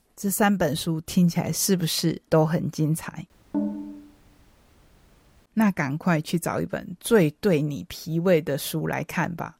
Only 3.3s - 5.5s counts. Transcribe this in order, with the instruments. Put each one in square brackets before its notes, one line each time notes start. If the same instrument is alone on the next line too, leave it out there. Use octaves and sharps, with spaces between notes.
[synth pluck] G#3 D4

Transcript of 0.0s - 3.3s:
这三本书听起来是不是都很精彩？